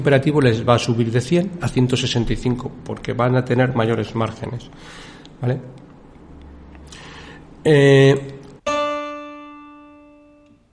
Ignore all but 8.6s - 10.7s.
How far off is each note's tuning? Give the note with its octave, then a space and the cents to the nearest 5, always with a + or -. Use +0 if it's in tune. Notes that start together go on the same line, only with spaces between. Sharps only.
D4 +0 D5 +0